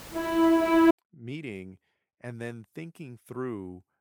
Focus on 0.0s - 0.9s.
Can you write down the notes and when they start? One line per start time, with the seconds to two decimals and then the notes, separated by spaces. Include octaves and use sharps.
0.13 E4
0.59 E4